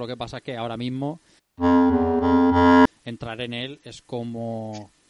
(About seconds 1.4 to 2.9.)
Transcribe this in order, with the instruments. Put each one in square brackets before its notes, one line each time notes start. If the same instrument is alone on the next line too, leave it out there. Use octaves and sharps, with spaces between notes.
[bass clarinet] F2
E2
F2
F2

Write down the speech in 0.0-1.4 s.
Lo que pasa es que ahora mismo